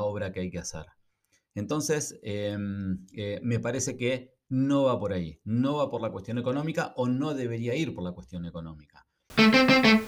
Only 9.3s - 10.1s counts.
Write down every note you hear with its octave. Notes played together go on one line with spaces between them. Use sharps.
A3
C4
C4
A3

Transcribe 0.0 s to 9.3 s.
obra que hay que hacer. Entonces, em, me parece que no va por ahí, no va por la cuestión económica o no debería ir por la cuestión económica.